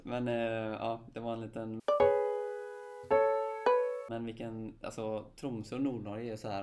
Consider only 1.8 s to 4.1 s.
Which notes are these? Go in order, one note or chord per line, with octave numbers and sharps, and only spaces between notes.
D5
G#4 B4 C#5
A4 C#5
B4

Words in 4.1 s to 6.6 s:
Men vilken... Alltså Tromsö och Nordnorge är så här.